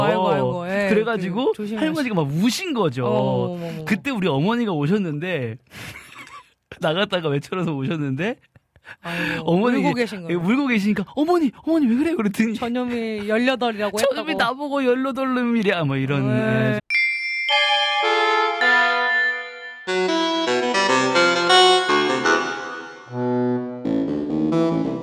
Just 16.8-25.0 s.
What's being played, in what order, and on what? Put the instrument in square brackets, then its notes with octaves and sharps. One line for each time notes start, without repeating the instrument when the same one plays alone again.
[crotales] C7 D7
[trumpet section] D5 G#5 [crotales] C7 G7
[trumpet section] F4 G#4 A4
[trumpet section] B3 B4 F5 [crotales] A6
[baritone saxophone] F#3
E4
B2
B3
G3
C3
F3
F3
F#4
D2
C3
E2
[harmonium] B2
[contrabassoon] A1
D2
D#2
E3
A1
C2